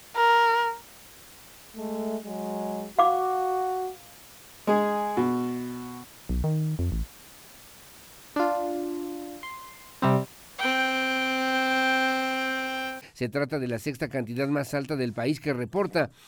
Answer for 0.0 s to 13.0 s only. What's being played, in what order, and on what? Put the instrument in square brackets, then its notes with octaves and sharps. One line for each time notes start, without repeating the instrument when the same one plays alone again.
[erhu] A#4
[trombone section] G#3 A3
F#3 G#3
[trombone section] F#4 [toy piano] F5 D6
[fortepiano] G#3 G#4
B2
[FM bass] B1
D#3
F2
A1
[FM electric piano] D4 F4
C6
C3 G3 C4
[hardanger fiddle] C4 G5